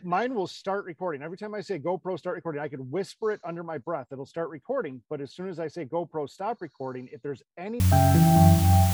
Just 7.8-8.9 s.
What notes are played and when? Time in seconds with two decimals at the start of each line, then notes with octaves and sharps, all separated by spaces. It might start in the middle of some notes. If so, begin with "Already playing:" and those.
Already playing: F#2
7.92 C#3 E5 G5
8.15 E3
8.36 F#2
8.58 F#2